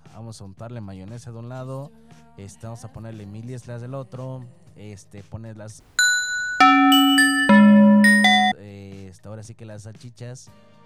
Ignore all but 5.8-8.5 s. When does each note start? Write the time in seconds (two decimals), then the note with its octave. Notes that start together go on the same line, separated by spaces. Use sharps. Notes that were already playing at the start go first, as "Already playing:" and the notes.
5.99 F#6
6.60 C#4
6.92 F#7
7.18 A6
7.49 G#3
8.04 A#6
8.24 F#5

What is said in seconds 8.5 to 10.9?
eh, este, ahora sí que las salchichas